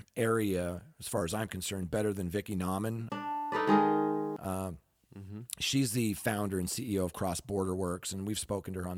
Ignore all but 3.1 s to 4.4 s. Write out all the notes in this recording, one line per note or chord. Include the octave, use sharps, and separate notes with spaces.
D4
D#4 A4 B4 D5
D#3 G#3 G#4 A#4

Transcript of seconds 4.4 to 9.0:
Uh, She's the founder and CEO of Cross Border Works, and we've spoken to her on